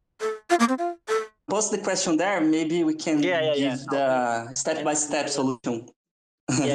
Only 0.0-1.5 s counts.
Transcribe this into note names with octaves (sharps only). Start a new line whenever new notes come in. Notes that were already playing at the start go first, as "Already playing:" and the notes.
A4
F4
A#3
C4
F4
A4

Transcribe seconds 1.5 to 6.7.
post the question there. Maybe we can Yeah, yeah, yeah. give the step-by-step solution. yeah,